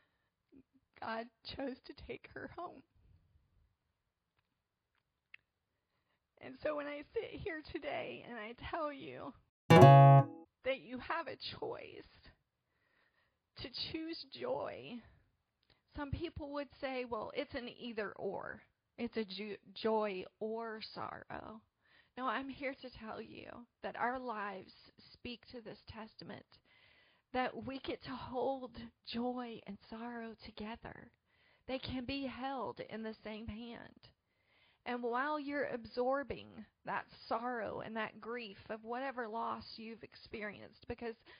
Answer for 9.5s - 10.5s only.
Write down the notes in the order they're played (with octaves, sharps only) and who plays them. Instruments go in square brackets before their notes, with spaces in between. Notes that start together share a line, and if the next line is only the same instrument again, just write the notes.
[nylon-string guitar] E3
F#2
C#3